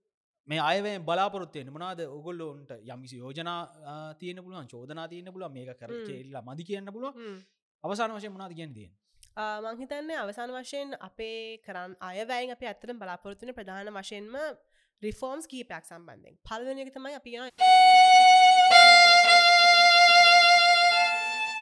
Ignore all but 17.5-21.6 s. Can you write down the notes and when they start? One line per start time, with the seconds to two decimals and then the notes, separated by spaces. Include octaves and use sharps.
17.61 F#5
18.72 F5
19.27 F5
20.93 A5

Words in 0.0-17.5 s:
මේ අයවේ බලාපොරත්වය මනාද ඔගොල්ලොන්ට යමිසි යෝජනා තියන පුළුවන් චෝදනා තියන පුල මේක කර කෙල්ලා මදි කියන්න පුළුව අවසාන වශය මනාද කියෙන් තියෙන් මංහිතන්නේ අවසාන වශයෙන් අපේ කරන්න අයවැයි අප ඇත්තන බලාපොරත්තුන ප්‍රධාන වශයෙන්ම රිෆෝම්ස් කීපයක් සම්බන්ධෙන් පලවනක තමයි අපි